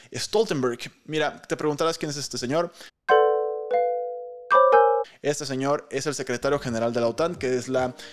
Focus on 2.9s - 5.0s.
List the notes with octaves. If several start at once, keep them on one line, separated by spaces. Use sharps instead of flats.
A4 B4 D5 F#5 C6 G6
B4 F5
C5 C#5 B5 D6 G6
A#4 G#5 E6 G6